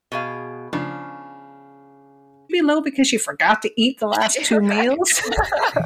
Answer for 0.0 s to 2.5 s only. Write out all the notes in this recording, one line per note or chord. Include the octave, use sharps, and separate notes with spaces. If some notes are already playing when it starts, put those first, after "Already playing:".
B2 G#4 F5
C#3 F3 D4